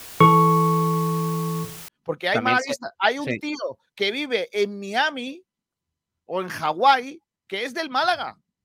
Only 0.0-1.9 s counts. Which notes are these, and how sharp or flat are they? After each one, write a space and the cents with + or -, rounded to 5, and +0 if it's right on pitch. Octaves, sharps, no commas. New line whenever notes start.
E3 +0 A4 -10 C#6 +0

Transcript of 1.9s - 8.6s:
Porque hay También malaguistas. Hay un sí. tío que vive en Miami o en Hawái que es del Málaga